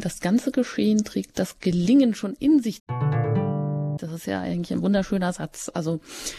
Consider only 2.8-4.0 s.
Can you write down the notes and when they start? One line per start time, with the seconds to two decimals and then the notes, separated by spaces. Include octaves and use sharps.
2.89 B2
3.00 D3
3.12 A#2
3.24 A2
3.35 G3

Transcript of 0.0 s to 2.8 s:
Das ganze Geschehen trägt das Gelingen schon in sich.